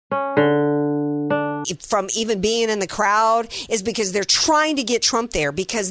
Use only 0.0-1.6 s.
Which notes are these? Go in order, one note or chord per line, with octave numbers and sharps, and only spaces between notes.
C#4
D3
D4